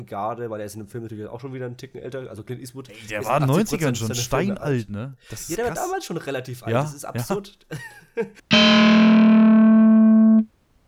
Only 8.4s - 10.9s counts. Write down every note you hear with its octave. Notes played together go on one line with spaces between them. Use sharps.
A3 D#5